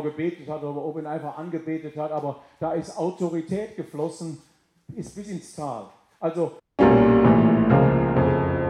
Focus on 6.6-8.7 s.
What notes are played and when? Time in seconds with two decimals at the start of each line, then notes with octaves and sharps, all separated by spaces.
6.79 B1 A#2 G3 A#3 C#4
7.24 A#1 A2 E3
7.69 C#2 C#3 F3 A#3
8.15 F#1 F2 C#3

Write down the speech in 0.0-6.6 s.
gebetet hat oder ob er ihn einfach angebetet hat, aber da ist Autorität geflossen, ist bis ins Tal. Also